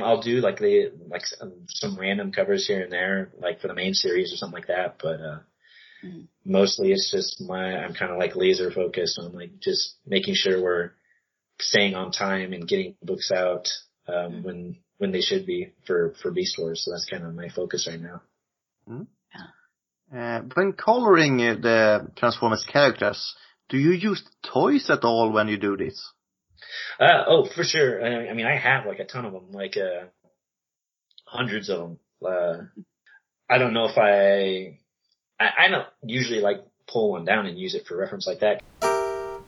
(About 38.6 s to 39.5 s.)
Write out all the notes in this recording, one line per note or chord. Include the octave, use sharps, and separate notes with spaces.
G4 A#4 E5